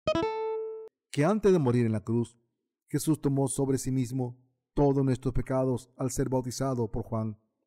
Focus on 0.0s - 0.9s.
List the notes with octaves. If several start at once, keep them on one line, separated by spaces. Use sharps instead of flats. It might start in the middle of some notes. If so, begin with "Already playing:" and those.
D#5
E4
A4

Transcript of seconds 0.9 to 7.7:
que antes de morir en la cruz, Jesús tomó sobre sí mismo todos nuestros pecados al ser bautizado por Juan.